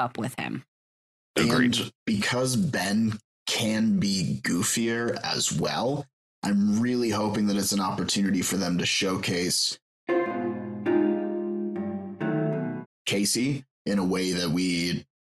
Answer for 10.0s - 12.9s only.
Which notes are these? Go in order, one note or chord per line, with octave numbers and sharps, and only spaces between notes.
F4 C5
G#2 B2
G#3 D#4 F4 G4
G2
D#3 F#3 A3
B2